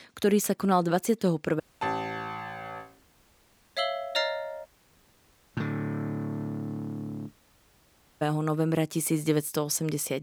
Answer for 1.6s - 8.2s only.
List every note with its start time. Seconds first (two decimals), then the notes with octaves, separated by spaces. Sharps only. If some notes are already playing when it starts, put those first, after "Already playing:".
1.81 A1 A5
3.77 C#5 E5 F5 E6 F#7 G7
4.15 C#5 D#5 A#5 F6 A6 C7
5.57 A2 D3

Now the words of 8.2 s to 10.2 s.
novembra 1989